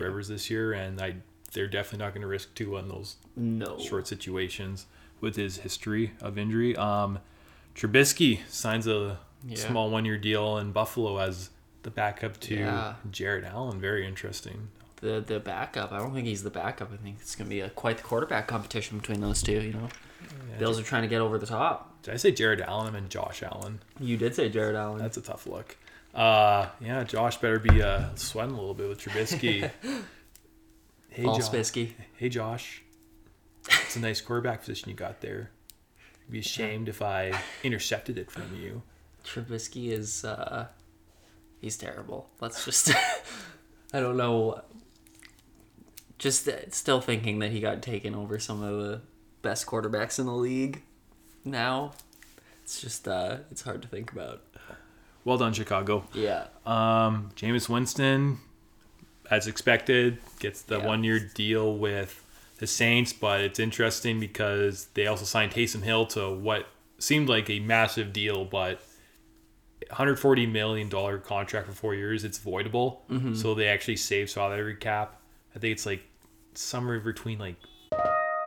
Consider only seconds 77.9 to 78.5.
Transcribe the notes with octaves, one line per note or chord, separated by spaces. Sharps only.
D#5
F5
D#5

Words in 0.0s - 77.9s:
Rivers this year, and I they're definitely not going to risk Tua on those No, short situations with his history of injury. Um, Trubisky signs a Yeah. small one year deal in Buffalo as the backup to. Jared Allen. Very interesting. The the backup. I don't think he's the backup. I think it's gonna be a quite the quarterback competition between those two. You know, Yeah. Bills are trying to get over the top. Did I say Jared Allen? I meant Josh Allen. You did say Jared Allen. That's a tough look. Uh, yeah, Josh better be uh, sweating a little bit with Trubisky. Hey, Paul Jo- Spisky. Hey, Josh. It's a nice quarterback position you got there. I'd be ashamed if I intercepted it from you. Trubisky is uh he's terrible. Let's just I don't know just still thinking that he got taken over some of the best quarterbacks in the league now. It's just uh it's hard to think about. Well done, Chicago. Yeah. Um, Jameis Winston, as expected, gets the Yeah. one year deal with the Saints, but it's interesting because they also signed Taysom Hill to what seemed like a massive deal, but $140 million contract for four years, it's voidable. Mm-hmm. So they actually save salary cap. I think it's like somewhere between like